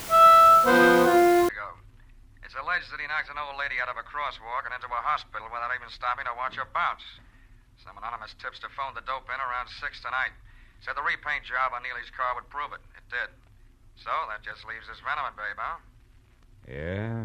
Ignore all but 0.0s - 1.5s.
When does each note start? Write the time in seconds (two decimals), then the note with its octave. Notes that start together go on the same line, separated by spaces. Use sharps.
0.11 E5
0.66 F3 B3 C5
1.06 F4